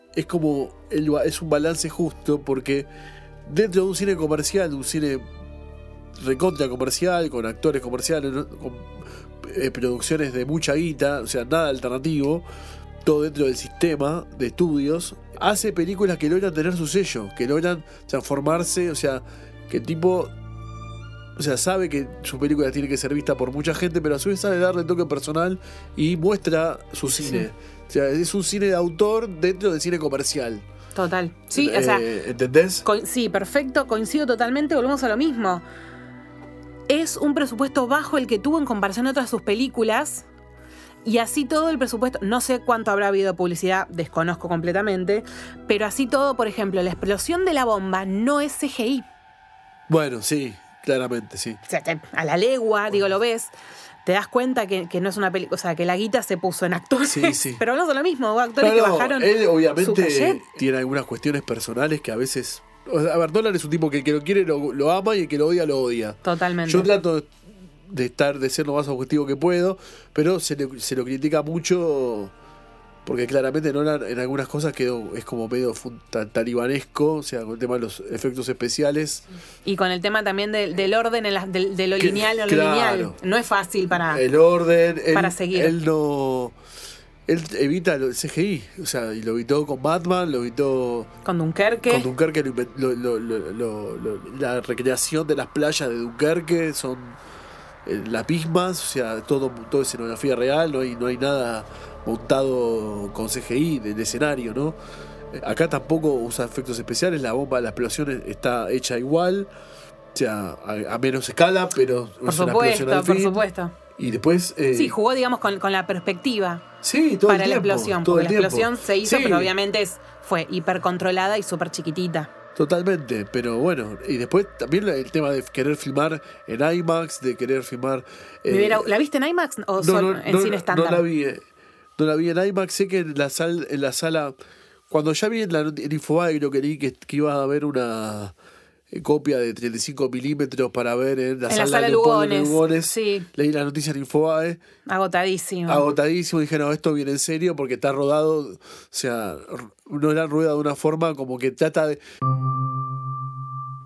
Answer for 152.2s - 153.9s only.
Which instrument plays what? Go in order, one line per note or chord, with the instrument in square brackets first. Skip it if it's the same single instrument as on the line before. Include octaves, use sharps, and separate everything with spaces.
[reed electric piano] C3 [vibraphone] D6